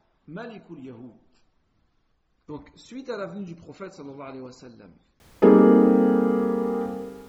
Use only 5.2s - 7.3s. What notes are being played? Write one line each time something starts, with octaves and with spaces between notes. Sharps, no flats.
G3 A#3 C4 D#4 G#4 A4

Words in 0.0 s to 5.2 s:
ملك اليهود Donc, suite à la venue du prophète sallallahu alayhi wa sallam